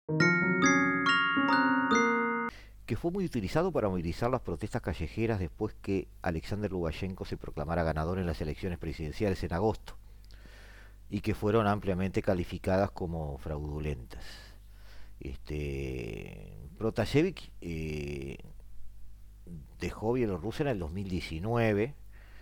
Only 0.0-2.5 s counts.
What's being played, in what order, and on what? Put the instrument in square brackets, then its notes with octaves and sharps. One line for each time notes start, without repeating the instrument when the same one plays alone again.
[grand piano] D#3
[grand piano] F3 [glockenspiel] F6 A#6 C#7
[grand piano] F#3
[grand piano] C#4 [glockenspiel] D#6 G#6 C7
[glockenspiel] C#6 F6 A#6 F7
[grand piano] C#4
[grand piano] C4 [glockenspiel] A#5 D#6 F#6
[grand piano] A#3 [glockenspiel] D#6 F#6 C7